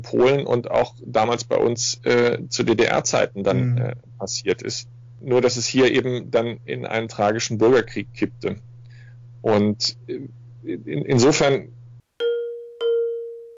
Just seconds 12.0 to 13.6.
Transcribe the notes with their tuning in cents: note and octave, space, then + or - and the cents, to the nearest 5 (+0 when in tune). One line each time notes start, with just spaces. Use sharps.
A#4 +20
A#4 -5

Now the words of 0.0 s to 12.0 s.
Polen und auch damals bei uns äh, zu DDR-Zeiten dann mhm. äh, passiert ist. Nur dass es hier eben dann in einen tragischen Bürgerkrieg kippte. Und äh, in, insofern